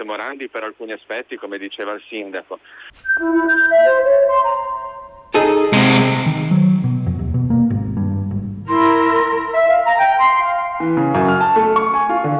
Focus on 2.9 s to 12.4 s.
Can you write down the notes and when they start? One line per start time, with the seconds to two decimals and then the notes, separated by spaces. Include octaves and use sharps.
3.06 G6
3.18 E4
3.34 E4
3.47 G6
3.70 E5
3.85 C5
4.04 C#5
4.28 C6
4.43 A#5
5.34 D#4 G#4 A4
5.73 C3 G#3 C4
6.26 D#3
6.51 F#3
6.84 B2
7.06 F2
7.19 D#2
7.34 B2
7.50 A#3
7.70 G#1
7.97 G2
8.31 G#1
8.68 E4 A#4 C6
9.53 E5
9.69 F5
9.86 A#5
9.99 G5
10.19 C6
10.42 F5
10.80 E3
10.97 C#3
11.14 F#2
11.28 F6
11.41 A5
11.56 A3
11.76 C#6
11.94 G#5
12.09 F4
12.24 D3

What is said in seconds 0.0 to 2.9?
Morandi per alcuni aspetti, come diceva il sindaco,